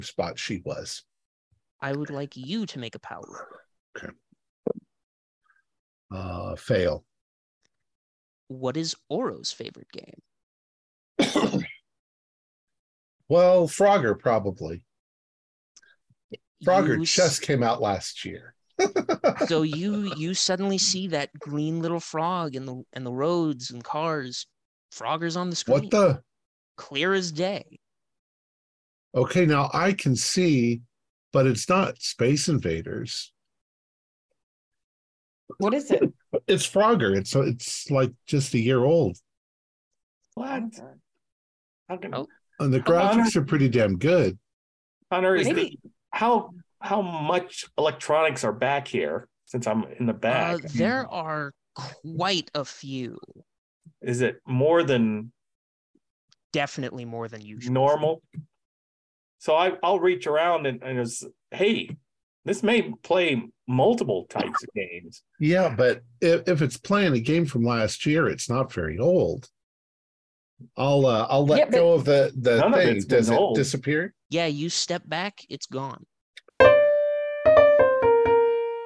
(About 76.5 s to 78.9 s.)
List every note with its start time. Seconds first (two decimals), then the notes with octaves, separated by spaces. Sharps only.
76.60 C5
76.64 D5
77.46 D#5
77.57 D5
77.79 C5
78.02 A#4
78.25 A#4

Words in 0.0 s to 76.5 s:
spot she was. i would like you to make a power roll Uh, fail. what is oro's favorite game Well, Frogger probably. Frogger You s- just came out last year. so you you suddenly see that green little frog in the in the roads and cars frogger's on the screen What the? clear as day Okay, now I can see, but it's not Space Invaders. What is it? It's Frogger. It's it's like just a year old, What? How can, Oh. and the Come on. graphics are pretty damn good. Connor, is the, how how much electronics are back here? Since I'm in the uh, back, there are quite a few is it more than definitely more than usual normal? So I, I'll reach around and, and it's, hey, this may play multiple types of games. Yeah, but if, if it's playing a game from last year, it's not very old. I'll uh, I'll let Yeah, go of the the None of thing. Does it old. disappear? yeah you step back it's gone